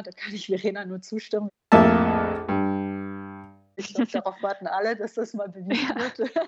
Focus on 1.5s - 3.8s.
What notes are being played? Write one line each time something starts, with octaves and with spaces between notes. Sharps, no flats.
A#1 F2 A2 A#3 E5 A5
G2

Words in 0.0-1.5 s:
Da kann ich Verena nur zustimmen.